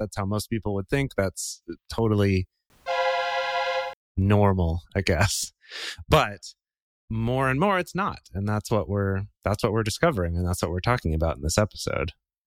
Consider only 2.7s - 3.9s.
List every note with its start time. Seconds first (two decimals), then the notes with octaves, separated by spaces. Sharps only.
2.86 C5 F5 G#5 B5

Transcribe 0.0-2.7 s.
That's how most people would think. That's totally